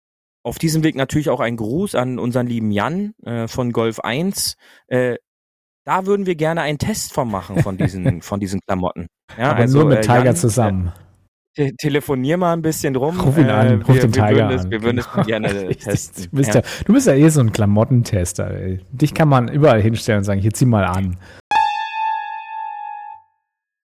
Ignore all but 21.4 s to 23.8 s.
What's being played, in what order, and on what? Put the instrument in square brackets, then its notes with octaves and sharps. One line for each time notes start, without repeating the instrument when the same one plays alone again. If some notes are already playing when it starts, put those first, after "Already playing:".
[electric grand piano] G#5 A5